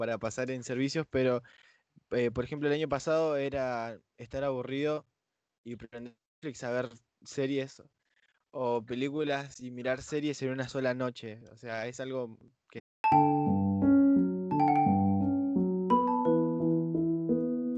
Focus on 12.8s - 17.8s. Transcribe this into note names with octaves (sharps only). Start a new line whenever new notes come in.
A5
D3 G5
G2
C#4
F#3
D3 A5
G5
F#5
G5
G2
C#4
F#3
B3 B5
A5
E3 B4
E3
E4
B3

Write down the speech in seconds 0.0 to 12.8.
para pasar en servicios, pero eh, por ejemplo el año pasado era estar aburrido y prender Netflix a ver series o películas y mirar series en una sola noche. O sea, es algo que